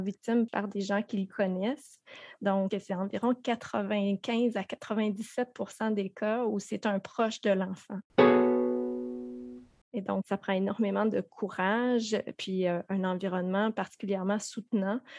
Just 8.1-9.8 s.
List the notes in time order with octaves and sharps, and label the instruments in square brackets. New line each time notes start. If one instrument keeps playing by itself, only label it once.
[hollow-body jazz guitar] B3 F#4 G#4 A4 B4 C#5